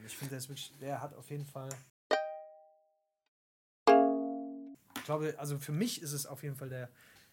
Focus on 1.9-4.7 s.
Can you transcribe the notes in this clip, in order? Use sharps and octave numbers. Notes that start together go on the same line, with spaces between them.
D#5 G5
A#3 C#4 G#4 E5 F5